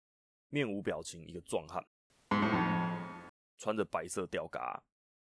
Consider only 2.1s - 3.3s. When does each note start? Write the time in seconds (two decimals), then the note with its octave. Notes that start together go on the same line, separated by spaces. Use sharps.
2.31 G#2
2.42 A2
2.53 F2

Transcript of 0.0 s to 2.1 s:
面无表情，一个壮汉，